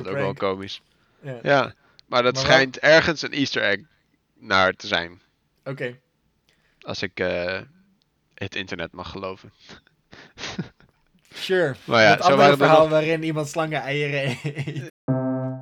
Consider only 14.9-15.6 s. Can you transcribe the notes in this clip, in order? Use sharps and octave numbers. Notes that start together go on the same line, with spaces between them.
C3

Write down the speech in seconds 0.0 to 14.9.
het ook wel komisch. Ja. Ja, maar dat Maar schijnt ergens een Easter egg naar te zijn. Oké. Als ik eh, het internet mag geloven. Sure. Maar ja, dat zo andere waren er verhaal nog- waarin iemand slangen eieren eet.